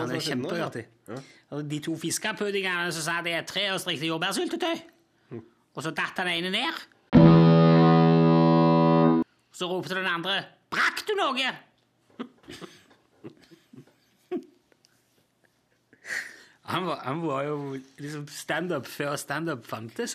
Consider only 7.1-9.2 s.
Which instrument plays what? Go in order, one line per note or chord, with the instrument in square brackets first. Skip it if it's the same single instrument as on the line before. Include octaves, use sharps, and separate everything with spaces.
[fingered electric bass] E3 B3